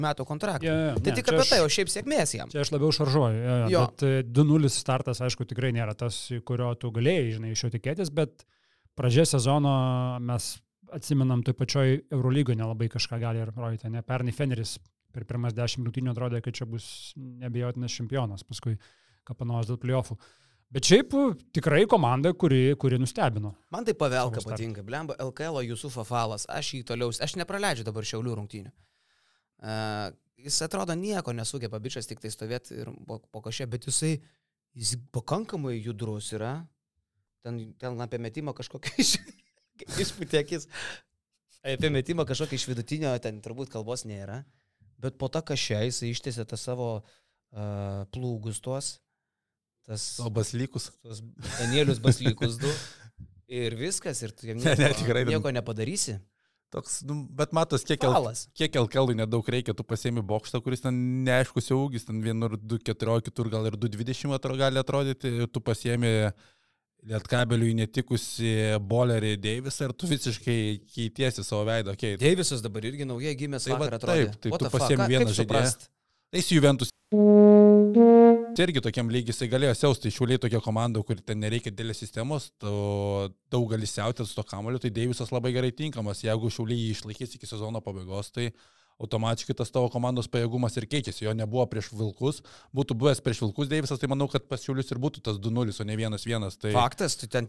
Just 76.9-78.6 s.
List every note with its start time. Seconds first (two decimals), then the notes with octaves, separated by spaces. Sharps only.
77.13 G#3
77.95 A#3